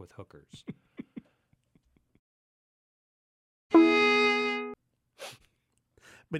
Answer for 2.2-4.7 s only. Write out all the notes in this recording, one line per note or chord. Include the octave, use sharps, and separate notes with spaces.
B3 E4 G#4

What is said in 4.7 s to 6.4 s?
But